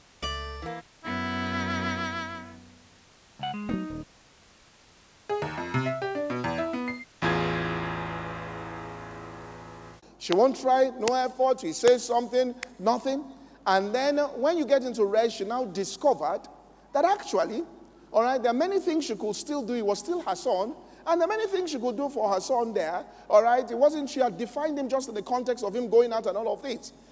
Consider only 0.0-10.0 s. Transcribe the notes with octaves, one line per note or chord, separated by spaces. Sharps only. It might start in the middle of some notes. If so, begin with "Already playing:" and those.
C#2 A3 D5
E3 A#3
F#2 B3 E4
C#2 F#5
G#3
F#3 A3 B3 D#4
D#1
G#4
D#2
F2
C3
E5
G4
D4
B2
E2
E4
B3
C7
A1 E2 F4 G#4 G#6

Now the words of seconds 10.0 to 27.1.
She won't try, no effort. He says something, nothing. And then when you get into rest, she now discovered that actually, all right, there are many things she could still do. It was still her son. And there are many things she could do for her son there. All right. It wasn't, she had defined him just in the context of him going out and all of this.